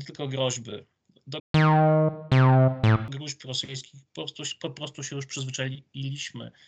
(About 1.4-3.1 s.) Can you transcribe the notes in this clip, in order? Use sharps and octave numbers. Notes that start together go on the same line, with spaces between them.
D#3
C3
A2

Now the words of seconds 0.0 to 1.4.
tylko groźby, do